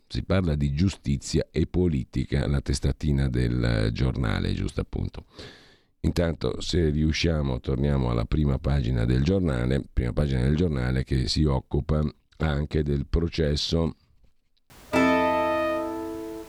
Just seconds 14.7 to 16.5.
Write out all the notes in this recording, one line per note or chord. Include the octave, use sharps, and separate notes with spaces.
F2 E4 A4 D#5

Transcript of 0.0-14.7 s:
Si parla di giustizia e politica, la testatina del giornale, giusto appunto. Intanto se riusciamo torniamo alla prima pagina del giornale, prima pagina del giornale che si occupa anche del processo